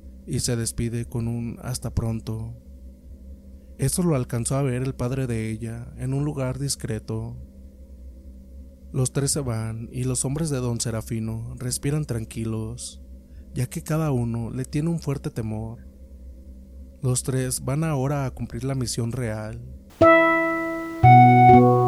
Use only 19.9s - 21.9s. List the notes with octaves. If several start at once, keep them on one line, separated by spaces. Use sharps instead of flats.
E4 E5
B2 F#5
B3 F#4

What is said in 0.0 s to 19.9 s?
y se despide con un hasta pronto. Esto lo alcanzó a ver el padre de ella en un lugar discreto. Los tres se van y los hombres de don Serafino respiran tranquilos, ya que cada uno le tiene un fuerte temor. Los tres van ahora a cumplir la misión real,